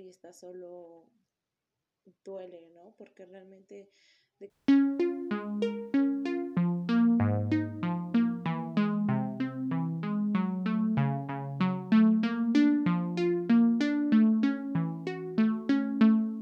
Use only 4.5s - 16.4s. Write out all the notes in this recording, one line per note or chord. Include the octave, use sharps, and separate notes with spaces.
C#4
F4
G#3
A#4
C#4
F4
F3
A#3
G#2
D#4
F3
A#3
E3
G#3
C3
C4
E3
G#3
F#3
A3
C#3
C#3
F#3
A3
A#3
D4
F3
F4
A#3
D4
A3
C#4
E3
F#4
A3
C#4
A3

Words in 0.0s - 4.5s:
y estás solo duele, ¿no? Porque realmente de